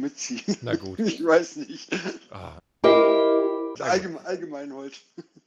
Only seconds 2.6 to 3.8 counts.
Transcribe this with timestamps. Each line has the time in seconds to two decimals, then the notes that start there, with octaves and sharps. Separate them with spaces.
2.84 E4 G4 A#4 C5 D#5 G5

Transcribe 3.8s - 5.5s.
Allgemein, allgemein heute.